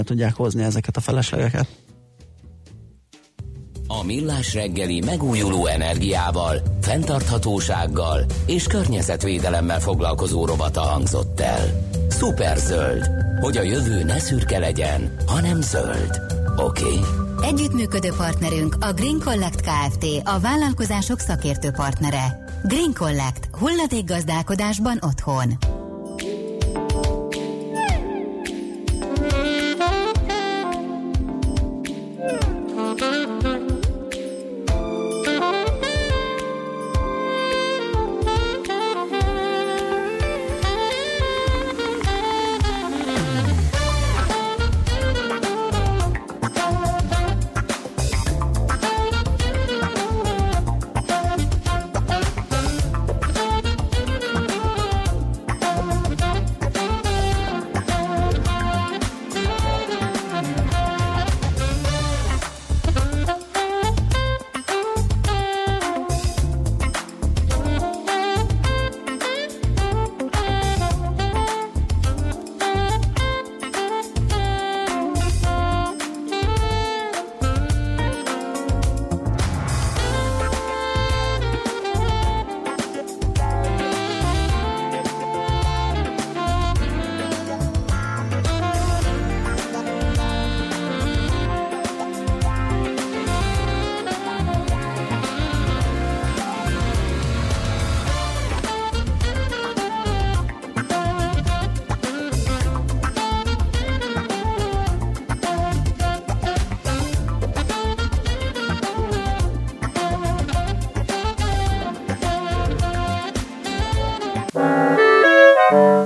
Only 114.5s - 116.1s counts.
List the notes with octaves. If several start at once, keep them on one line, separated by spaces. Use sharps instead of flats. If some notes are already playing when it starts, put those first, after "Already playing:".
G2 C3 D#3 E3 C4 C#4
D2 G4 A4
E4 C#5
C5 D#5 F#5
D3 G3